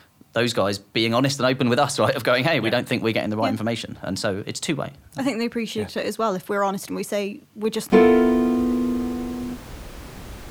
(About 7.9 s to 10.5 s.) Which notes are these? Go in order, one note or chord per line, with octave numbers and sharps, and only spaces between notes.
B3 E4 F4 A4 A#4